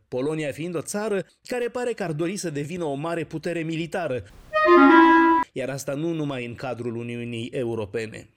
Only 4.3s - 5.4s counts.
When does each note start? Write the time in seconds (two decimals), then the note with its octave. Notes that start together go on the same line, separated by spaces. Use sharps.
4.54 D#5
4.66 F4
4.77 C#4
4.89 E4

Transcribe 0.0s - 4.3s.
Polonia fiind o țară care pare că ar dori să devină o mare putere militară,